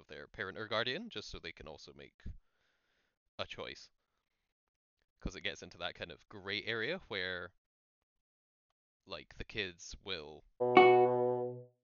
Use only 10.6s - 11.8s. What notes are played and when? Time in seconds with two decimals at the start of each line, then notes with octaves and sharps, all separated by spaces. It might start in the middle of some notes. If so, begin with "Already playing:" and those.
Already playing: B2
10.77 F#4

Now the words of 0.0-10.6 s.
of their parent or guardian, just so they can also make a choice. Because it gets into that kind of gray area where, like, the kids will